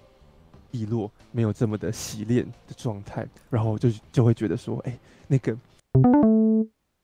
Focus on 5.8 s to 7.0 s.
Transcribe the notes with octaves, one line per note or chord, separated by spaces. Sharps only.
C3
B3
D4
A3